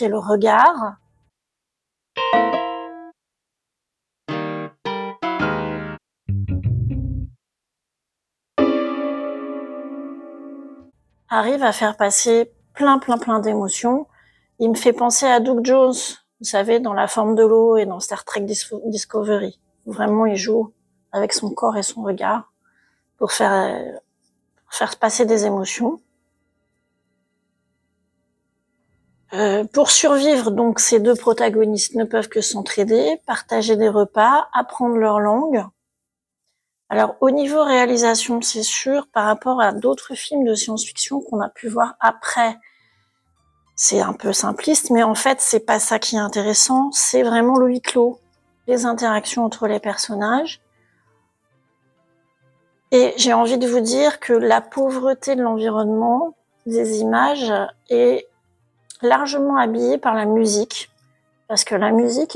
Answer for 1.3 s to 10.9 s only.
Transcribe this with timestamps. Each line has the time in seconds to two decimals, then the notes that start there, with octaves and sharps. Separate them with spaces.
2.17 A#4 C5
2.33 A3 B3 E4 F5
2.53 E4 E5
4.28 D#3 G3 A#3
4.85 G3 A#4
5.22 F#3 E4 F5
5.39 D#2 G#3 D#4 B4 F6
6.29 G2
6.48 D#1 F#2 C4 C#4
6.63 D1 G#2 B2
6.90 F#1 B1 C4 C#4
8.58 C4 C#4 E4 G#4 D5